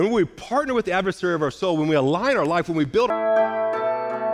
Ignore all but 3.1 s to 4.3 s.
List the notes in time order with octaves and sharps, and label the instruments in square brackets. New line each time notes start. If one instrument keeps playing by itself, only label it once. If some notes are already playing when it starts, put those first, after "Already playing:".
Already playing: [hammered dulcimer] A2 A3 E4 E5
A2 A3 G4 G5
B2 A3 A4 A5
B2 A3